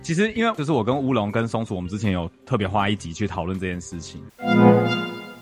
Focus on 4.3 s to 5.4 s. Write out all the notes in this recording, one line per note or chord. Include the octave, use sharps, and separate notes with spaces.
A#2 F3 G#3 B3 F5
F5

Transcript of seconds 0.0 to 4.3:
其实因为就是我跟乌龙跟松鼠，我们之前有特别花一集去讨论这件事情。